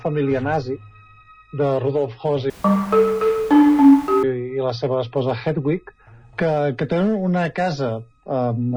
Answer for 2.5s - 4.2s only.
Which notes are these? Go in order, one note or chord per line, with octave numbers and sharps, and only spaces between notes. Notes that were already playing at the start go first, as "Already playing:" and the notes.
G3
A4
A4
D4
C#4
G4